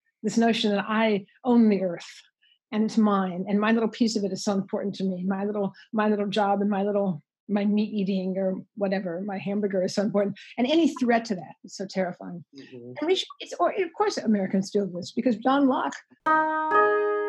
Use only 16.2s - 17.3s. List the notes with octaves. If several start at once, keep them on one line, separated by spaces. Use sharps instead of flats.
D#4
G#4 D#5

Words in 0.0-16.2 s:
This notion that I own the earth and it's mine, and my little piece of it is so important to me. My little my little job and my little my meat eating or whatever, my hamburger is so important. And any threat to that is so terrifying. Mm-hmm. And we should, it's, or of course, Americans do this because John Locke